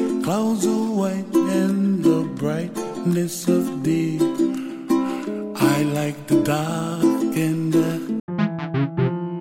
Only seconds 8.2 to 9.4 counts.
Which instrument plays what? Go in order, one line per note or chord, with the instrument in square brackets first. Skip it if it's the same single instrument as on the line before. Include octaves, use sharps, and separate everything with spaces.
[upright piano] F3
[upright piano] E3 [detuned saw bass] G#3
[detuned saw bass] D3
C3
C#3
[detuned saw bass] C3 [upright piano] F3